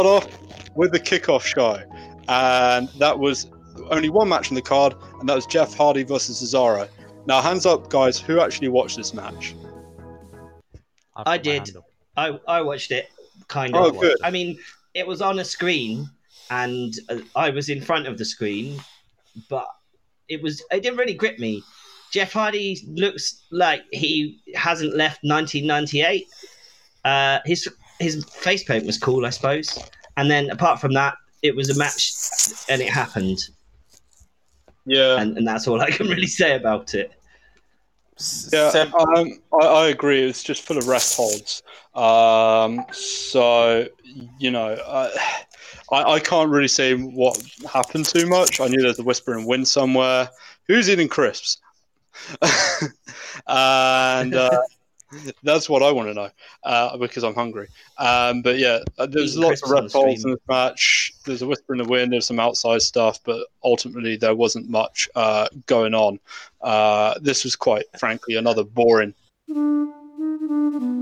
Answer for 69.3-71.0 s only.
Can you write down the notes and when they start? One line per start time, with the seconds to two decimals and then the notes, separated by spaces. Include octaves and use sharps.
69.48 D#4
69.54 D4
70.18 D#4
70.39 D#4
70.48 D4
70.72 D4
70.80 B3